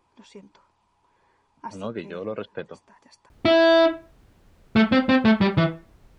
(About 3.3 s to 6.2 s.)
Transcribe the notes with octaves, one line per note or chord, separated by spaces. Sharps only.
E4
A3
C4
C4
A3
G3
E3